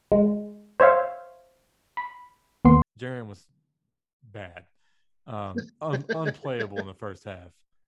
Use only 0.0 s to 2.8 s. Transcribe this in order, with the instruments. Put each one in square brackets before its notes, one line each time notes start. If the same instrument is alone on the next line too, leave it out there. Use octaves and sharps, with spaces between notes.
[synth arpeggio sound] G#3
C5 C#5 E5 F5
B5
D#2 B3 C6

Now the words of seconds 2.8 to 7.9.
Jaren was bad, um, un- unplayable in the first half.